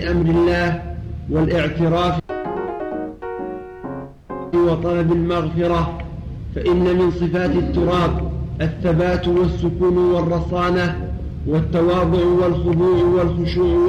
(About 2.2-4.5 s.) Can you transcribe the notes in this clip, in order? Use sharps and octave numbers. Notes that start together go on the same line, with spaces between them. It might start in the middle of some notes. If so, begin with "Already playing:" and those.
D#4 F#4
F#2 F3 G#3 F4 G#4
F#4 A#4
F4 G#4
D#4 F#4
G#2 F#3 A#3 D#4 F#4
F#4 A#4
G#2 F#3 A#3
F2 C#3 F#3 C4
C#3 F#3 C4 G#4 C5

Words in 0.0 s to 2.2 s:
لأمر الله والاعتراف